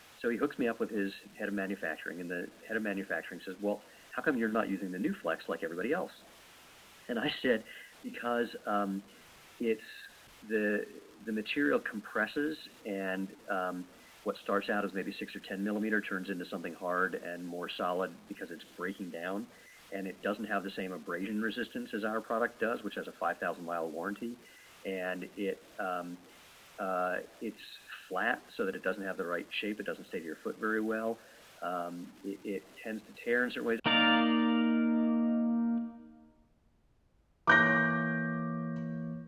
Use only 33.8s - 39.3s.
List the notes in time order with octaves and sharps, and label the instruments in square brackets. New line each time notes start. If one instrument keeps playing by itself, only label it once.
[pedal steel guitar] A#3 D#4 A#4 D5 F5
[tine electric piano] E3 A#3 C#5 [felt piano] D6 G6 A#6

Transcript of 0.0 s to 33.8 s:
So he hooks me up with his head of manufacturing, and the head of manufacturing says, "Well, how come you're not using the Newflex like everybody else?" And I said, "Because um, it's the the material compresses, and um, what starts out as maybe six or ten millimeter turns into something hard and more solid because it's breaking down, and it doesn't have the same abrasion resistance as our product does, which has a 5,000 mile warranty, and it um, uh, it's flat so that it doesn't have the right shape. It doesn't stay to your foot very well. Um, it, it, tends to tear in certain ways.